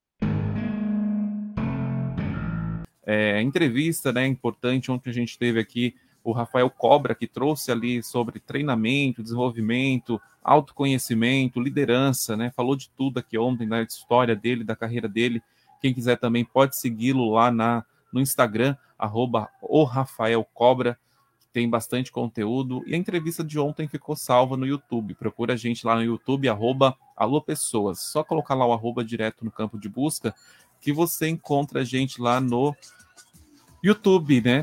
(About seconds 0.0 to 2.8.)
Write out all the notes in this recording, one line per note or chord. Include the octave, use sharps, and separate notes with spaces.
F#1 G#2 D#3 G#3
G#3 A#3
F1 A3
F#2 D3 G#3
A1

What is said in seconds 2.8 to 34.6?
é, entrevista né, importante. Ontem a gente teve aqui o Rafael Cobra, que trouxe ali sobre treinamento, desenvolvimento, autoconhecimento, liderança, né? Falou de tudo aqui ontem, da história dele, da carreira dele. Quem quiser também pode segui-lo lá na, no Instagram, arroba o Rafael Cobra tem bastante conteúdo. E a entrevista de ontem ficou salva no YouTube. Procura a gente lá no YouTube, arroba Alô Pessoas. Só colocar lá o arroba direto no campo de busca que você encontra a gente lá no YouTube, né?